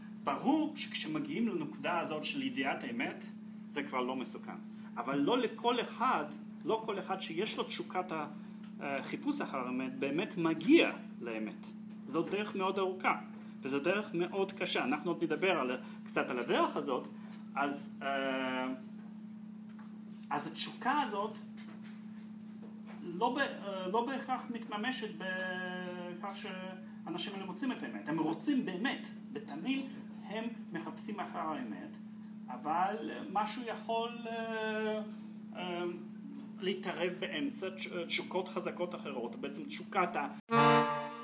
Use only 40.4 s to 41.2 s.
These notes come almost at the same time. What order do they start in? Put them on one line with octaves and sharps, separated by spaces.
A#3 D3 D4